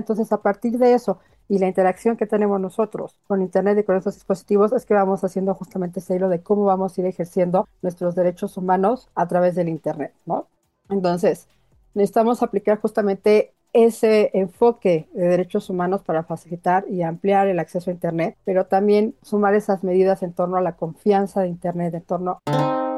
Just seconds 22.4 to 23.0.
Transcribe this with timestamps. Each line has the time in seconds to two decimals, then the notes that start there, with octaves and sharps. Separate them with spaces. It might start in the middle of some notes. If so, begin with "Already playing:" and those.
22.47 D3
22.53 C4
22.59 D#4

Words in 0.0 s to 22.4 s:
Entonces, a partir de eso y la interacción que tenemos nosotros con Internet y con estos dispositivos, es que vamos haciendo justamente ese hilo de cómo vamos a ir ejerciendo nuestros derechos humanos a través del Internet, ¿no? Entonces, necesitamos aplicar justamente ese enfoque de derechos humanos para facilitar y ampliar el acceso a Internet, pero también sumar esas medidas en torno a la confianza de Internet, en torno